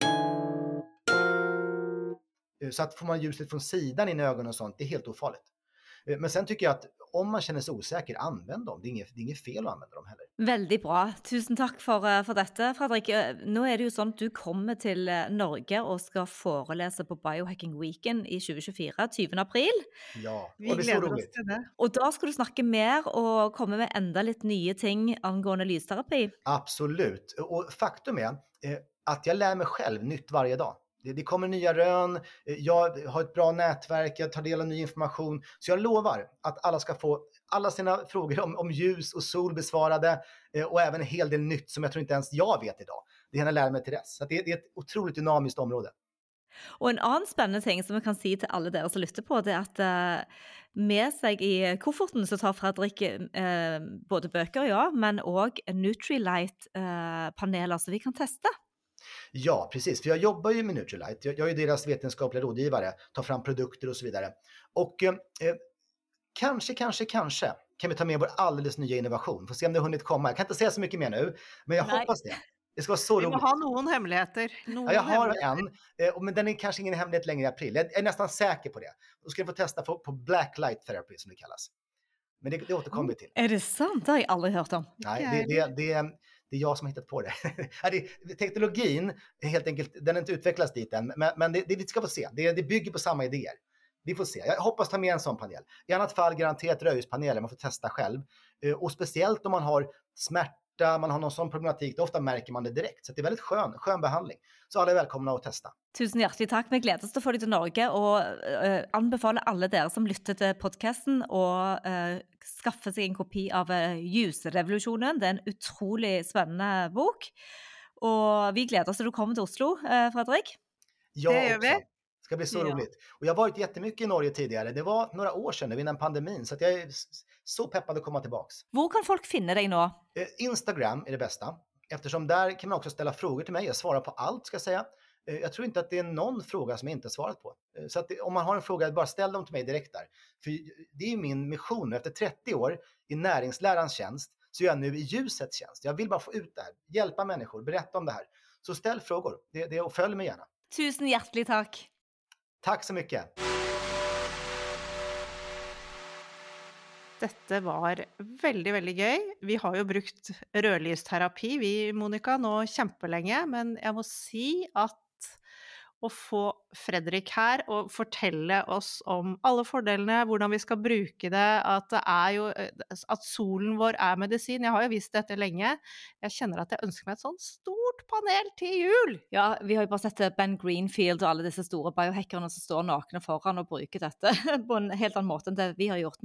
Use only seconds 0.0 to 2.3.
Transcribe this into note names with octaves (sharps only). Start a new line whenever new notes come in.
D3 E3 D#4 G#5
F3 F#4 A#4 F5